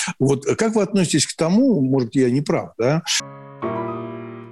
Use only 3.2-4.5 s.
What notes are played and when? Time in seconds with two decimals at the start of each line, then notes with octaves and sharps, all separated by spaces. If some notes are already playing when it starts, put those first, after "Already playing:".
Already playing: C#3 G#3 C#4 C#6
3.62 A#2 G3 A#3 E4 C#6
3.75 B5
3.88 D#6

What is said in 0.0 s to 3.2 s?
Вот как вы относитесь к тому, может, я не прав, да,